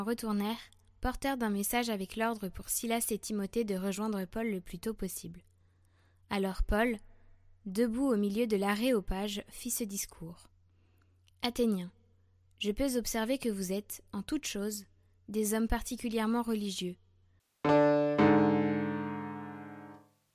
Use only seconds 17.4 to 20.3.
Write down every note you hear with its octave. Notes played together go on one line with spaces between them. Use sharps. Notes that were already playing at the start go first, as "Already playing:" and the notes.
D3 D4
G#2 D3